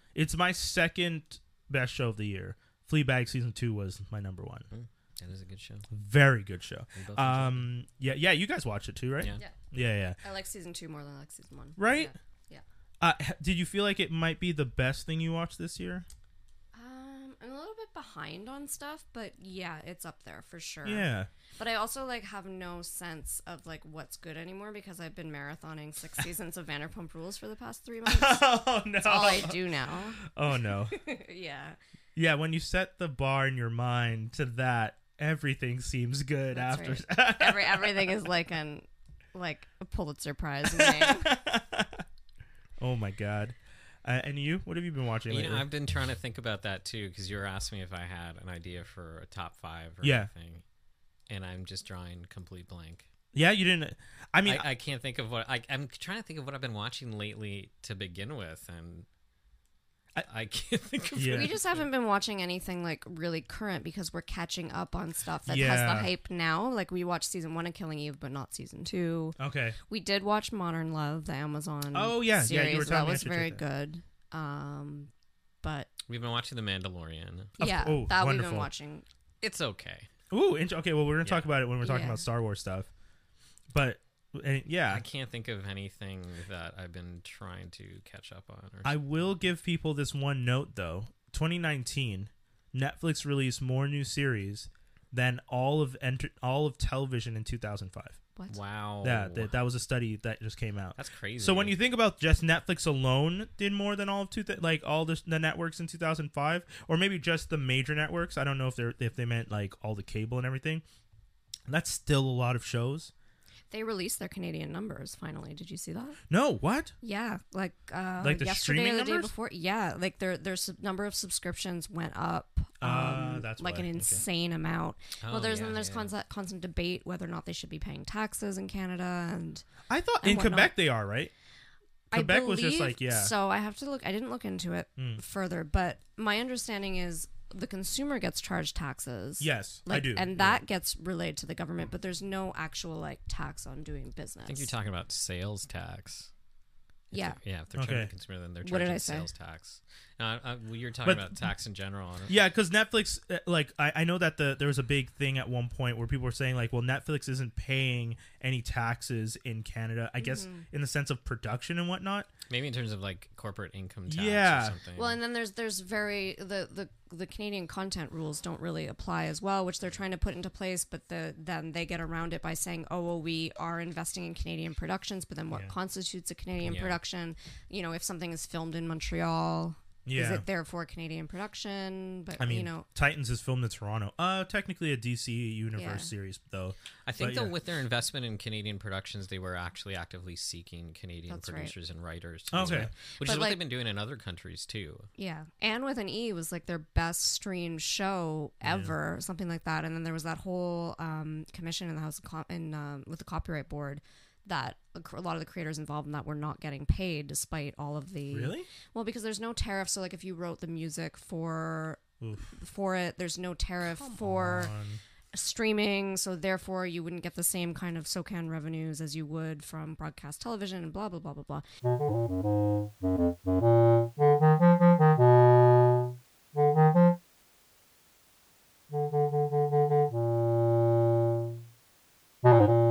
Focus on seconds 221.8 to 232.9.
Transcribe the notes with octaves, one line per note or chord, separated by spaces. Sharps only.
B2
D3
G#2
A#2
F#2
G#2
F#2
F2
F#2
A#2
D3
D#3
F3
F3
D#3
B2
D3
D#3
F3
D3
D3
D3
D3
D3
D3
A#2
B2
A#2
G#2
A#2